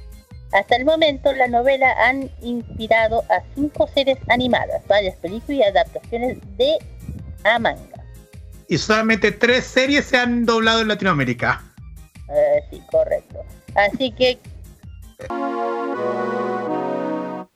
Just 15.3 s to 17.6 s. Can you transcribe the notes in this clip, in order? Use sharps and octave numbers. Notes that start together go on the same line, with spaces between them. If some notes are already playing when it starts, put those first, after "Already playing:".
Already playing: A#3 C#4 F4
A#2 G#3 B3 F#4 B4
C#3 F#3 B3 D#4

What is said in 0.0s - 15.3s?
Hasta el momento, la novela han inspirado a cinco series animadas, varias películas y adaptaciones de a manga. Y solamente tres series se han doblado en Latinoamérica. Eh, sí, correcto. Así que